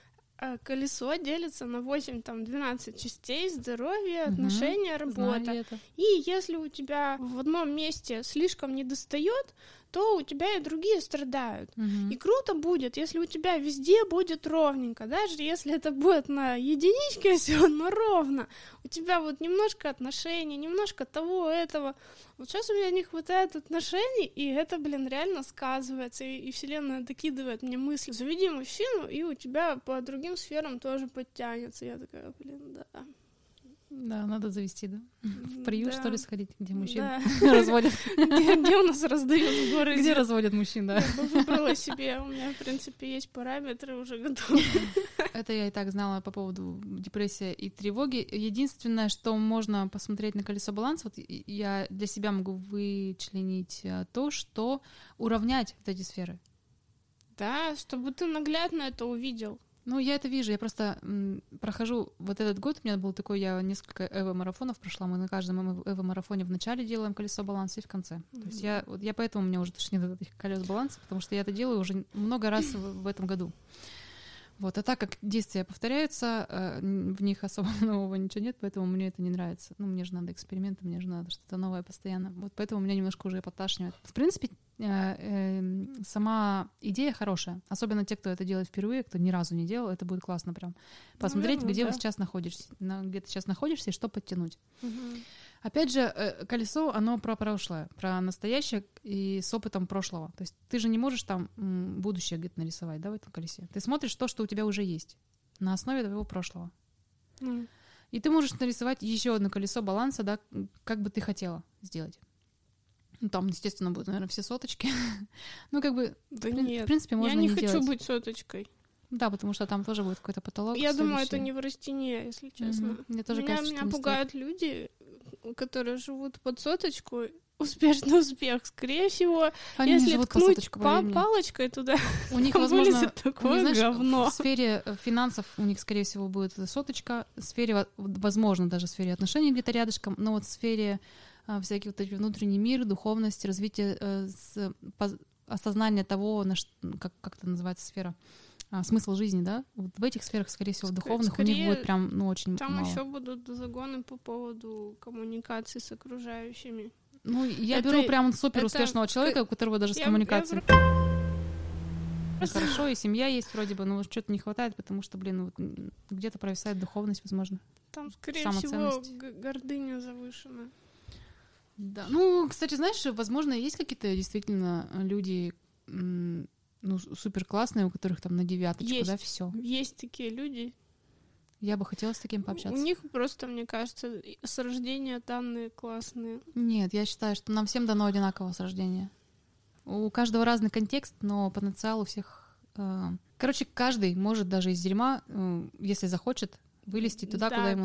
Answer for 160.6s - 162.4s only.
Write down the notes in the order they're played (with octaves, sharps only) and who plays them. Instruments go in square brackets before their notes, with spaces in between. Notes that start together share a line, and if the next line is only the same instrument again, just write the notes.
[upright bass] E2 E3 [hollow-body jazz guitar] C5 C6